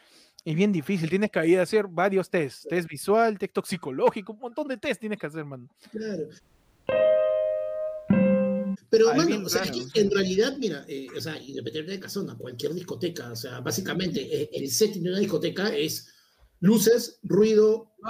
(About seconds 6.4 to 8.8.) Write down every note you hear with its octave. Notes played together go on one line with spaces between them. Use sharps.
C5 D#5
G3 C5